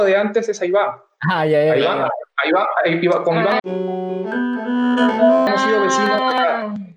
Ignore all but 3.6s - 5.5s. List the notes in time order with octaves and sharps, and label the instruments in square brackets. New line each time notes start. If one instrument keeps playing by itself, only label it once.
[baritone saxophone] F#3 [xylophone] G4
[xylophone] F#5
G4
[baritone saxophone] A3
[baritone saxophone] B3 [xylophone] G6
[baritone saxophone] A3 [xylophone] G6
[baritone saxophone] B3
[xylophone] F#5
[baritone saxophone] B3 [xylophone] E5
[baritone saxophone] A3
[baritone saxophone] B3 [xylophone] E5
[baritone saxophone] C4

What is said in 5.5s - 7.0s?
hemos sido vecinos. Acá.